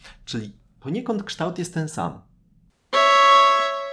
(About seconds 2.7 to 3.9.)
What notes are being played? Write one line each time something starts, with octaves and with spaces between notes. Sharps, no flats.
C#5 E5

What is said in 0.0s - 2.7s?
Czyli poniekąd kształt jest ten sam,